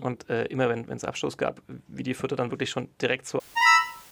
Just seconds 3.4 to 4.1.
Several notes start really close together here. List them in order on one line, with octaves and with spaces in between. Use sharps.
A#5 B5 E6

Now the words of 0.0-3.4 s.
Und äh, immer wenn es Abstoß gab, wie die Vierter dann wirklich schon direkt so